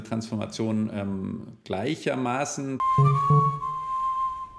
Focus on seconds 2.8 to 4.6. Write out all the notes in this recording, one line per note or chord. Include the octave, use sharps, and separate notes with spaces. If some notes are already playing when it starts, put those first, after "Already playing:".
Already playing: C6
C#3
D6
C#6
D3
C6